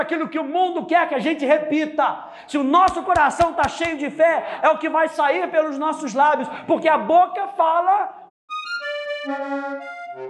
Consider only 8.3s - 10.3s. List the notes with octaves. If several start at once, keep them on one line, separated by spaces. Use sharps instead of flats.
D#6
F6
D5
D5
C#4
C#4
F5
C3